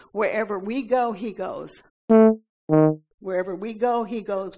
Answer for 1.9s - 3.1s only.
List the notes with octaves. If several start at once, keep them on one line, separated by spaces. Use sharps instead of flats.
A3
D#3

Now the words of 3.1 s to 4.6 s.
Wherever we go, He goes.